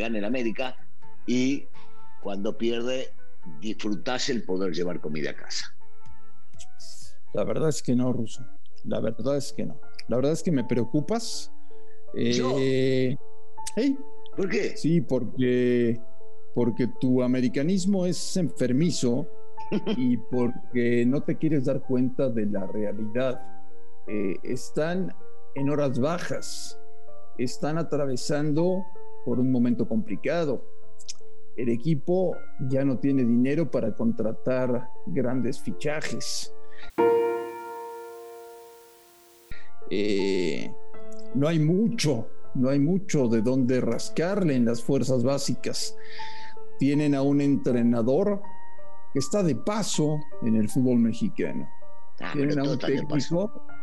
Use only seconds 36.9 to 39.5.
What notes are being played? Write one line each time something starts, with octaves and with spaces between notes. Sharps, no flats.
F4 A#4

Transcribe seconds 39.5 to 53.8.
Eh, no hay mucho no hay mucho de dónde rascarle en las fuerzas básicas. Tienen a un entrenador que está de paso en el fútbol mexicano. Ah, Tienen a un técnico,